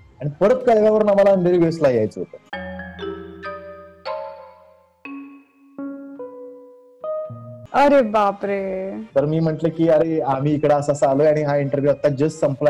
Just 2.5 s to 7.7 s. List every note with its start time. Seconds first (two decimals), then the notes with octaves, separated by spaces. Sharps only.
2.53 E2 F#3 C#5
2.79 F3
2.99 E4 G4 G#4
3.43 D5 D#6 G6 A6
4.06 C5 C#5 D#5 A5 B5 C6
5.05 C#4
5.79 C#4
6.19 B4
7.04 D#5
7.30 A#2